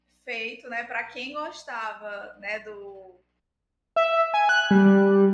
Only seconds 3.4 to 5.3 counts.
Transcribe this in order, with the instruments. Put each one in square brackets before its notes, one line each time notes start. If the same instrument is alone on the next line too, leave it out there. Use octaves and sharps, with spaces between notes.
[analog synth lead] E5
G#5
F#6
G3